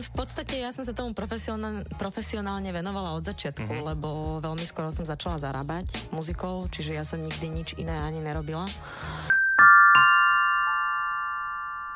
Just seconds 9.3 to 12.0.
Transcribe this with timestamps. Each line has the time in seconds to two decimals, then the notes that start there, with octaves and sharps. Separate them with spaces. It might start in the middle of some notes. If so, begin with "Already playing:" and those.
Already playing: G6
9.58 D6 F6 A6
9.95 C6 F7
10.31 F6
10.67 A5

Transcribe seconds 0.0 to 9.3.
Mm, v podstate ja som sa tomu profesionálne, profesionálne venovala od začiatku, mm-hmm. lebo veľmi skoro som začala zarábať muzikou, čiže ja som nikdy nič iné ani nerobila.